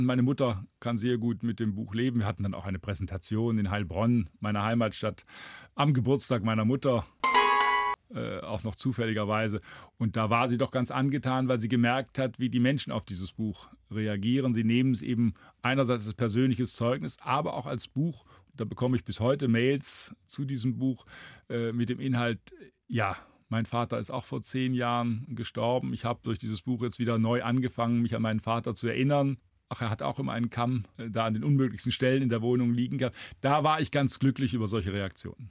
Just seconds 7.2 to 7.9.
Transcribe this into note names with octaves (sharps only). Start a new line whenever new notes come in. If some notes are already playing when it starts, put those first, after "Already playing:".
C6
G#4 C#5 B5
B5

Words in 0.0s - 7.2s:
Meine Mutter kann sehr gut mit dem Buch leben. Wir hatten dann auch eine Präsentation in Heilbronn, meiner Heimatstadt, am Geburtstag meiner Mutter.